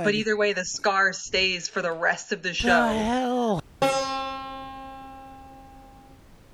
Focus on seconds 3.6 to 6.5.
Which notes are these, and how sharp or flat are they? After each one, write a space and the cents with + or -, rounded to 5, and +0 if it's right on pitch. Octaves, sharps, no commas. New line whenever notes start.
C4 +40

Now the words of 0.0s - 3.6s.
but either way the scar stays for the rest of the show The hell?